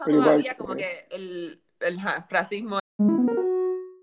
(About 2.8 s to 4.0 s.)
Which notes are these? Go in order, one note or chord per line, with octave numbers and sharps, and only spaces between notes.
G#3
E4
B3
A#4
F#4